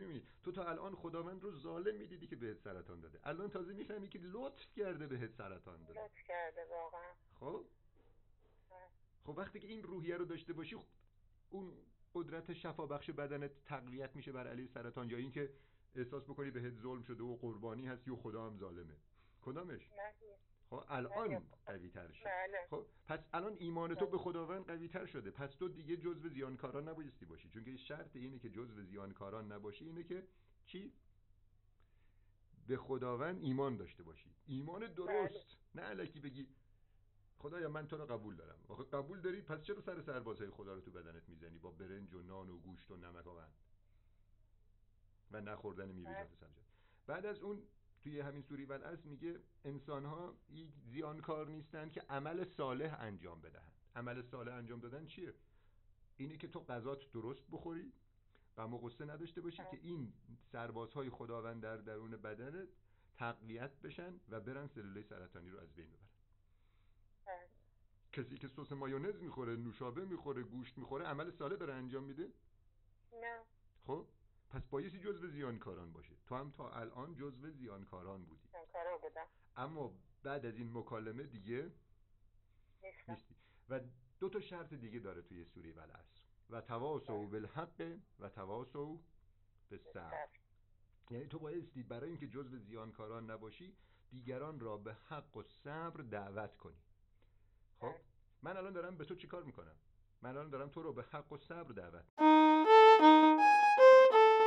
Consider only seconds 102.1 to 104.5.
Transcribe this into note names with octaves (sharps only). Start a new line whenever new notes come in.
D#4
A4
D#4
G#5
C5
A4